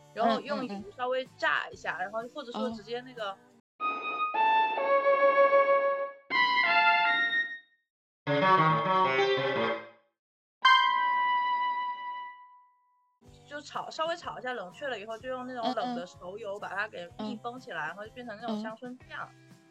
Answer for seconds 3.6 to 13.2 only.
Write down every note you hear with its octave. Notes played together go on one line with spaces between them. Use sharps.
D#6
A5
C#5
B5 C6
F5 A5
A#6
C#3
F#3
D#3
A2
F#3
C3
G4
C3
A2
B5 C6 G6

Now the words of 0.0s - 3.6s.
然后嗯用油稍微炸一下，然后或者说哦直接那个。